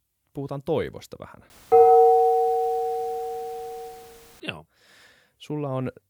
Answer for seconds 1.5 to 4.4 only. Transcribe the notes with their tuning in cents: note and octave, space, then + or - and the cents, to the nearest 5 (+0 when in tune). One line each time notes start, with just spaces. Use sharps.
A#4 -15 F#5 +20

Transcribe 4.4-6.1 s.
Joo. Sulla on